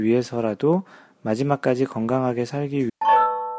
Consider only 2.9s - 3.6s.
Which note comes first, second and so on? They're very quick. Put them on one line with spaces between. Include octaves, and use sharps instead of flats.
A5 C#6 D#5 B4 E6